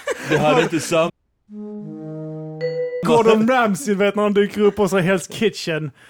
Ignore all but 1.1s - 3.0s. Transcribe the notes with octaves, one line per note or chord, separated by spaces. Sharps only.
G#3
D#3
B4